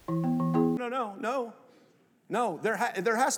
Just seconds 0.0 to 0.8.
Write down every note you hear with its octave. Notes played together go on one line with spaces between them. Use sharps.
E3 E4
B3
E3
B3 E4 G#4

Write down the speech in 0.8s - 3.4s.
no, no, no. No, there, ha- there has